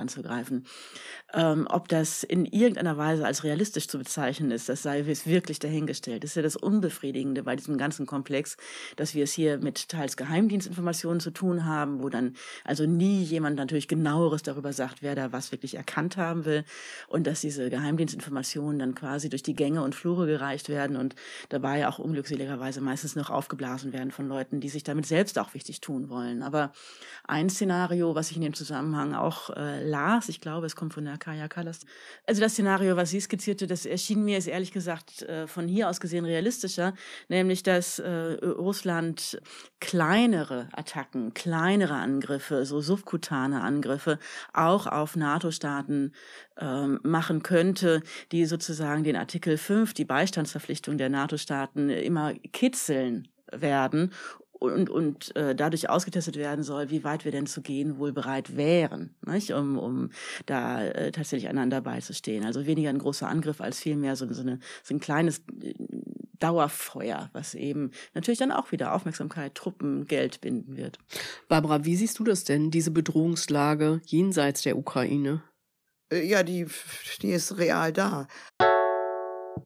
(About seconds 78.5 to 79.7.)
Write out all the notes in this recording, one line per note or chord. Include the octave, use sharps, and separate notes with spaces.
F#4 A4 C#5 E5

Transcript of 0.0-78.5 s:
anzugreifen. Ähm, ob das in irgendeiner Weise als realistisch zu bezeichnen ist, das sei wirklich dahingestellt. Das ist ja das Unbefriedigende bei diesem ganzen Komplex, dass wir es hier mit teils Geheimdienstinformationen zu tun haben, wo dann also nie jemand natürlich genaueres darüber sagt, wer da was wirklich erkannt haben will und dass diese Geheimdienstinformationen dann quasi durch die Gänge und Flure gereicht werden und dabei auch unglückseligerweise meistens noch aufgeblasen werden von Leuten, die sich damit selbst auch wichtig tun wollen. Aber ein Szenario, was ich in dem Zusammenhang auch äh, las. Ich glaube, es kommt von der Kaya Kallas. Also das Szenario, was sie skizzierte, das erschien mir, ist ehrlich gesagt äh, von hier aus gesehen realistischer, nämlich dass äh, Russland kleinere Attacken, kleinere Angriffe, so subkutane Angriffe auch auf NATO-Staaten ähm, machen könnte, die sozusagen den Artikel 5, die Beistandsverpflichtung der NATO-Staaten immer kitzeln werden und, und äh, dadurch ausgetestet werden soll, wie weit wir denn zu gehen wohl bereit wären, nicht? Um, um da äh, tatsächlich einander beizustehen. Also weniger ein großer Angriff als vielmehr so, so, eine, so ein kleines äh, Dauerfeuer, was eben natürlich dann auch wieder Aufmerksamkeit, Truppen, Geld binden wird. Barbara, wie siehst du das denn, diese Bedrohungslage jenseits der Ukraine? Äh, ja, die, die ist real da.